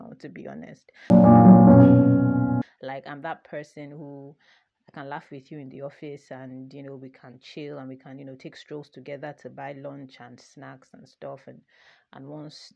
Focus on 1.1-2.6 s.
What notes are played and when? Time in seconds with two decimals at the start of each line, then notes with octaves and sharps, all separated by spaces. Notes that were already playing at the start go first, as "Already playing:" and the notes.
Already playing: A#2 F#3 D4
1.24 A#2
1.45 F#3
1.67 B2 C#4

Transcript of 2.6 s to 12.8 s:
Like, I'm that person who I can laugh with you in the office and, you know, we can chill and we can, you know, take strolls together to buy lunch and snacks and stuff. And, and once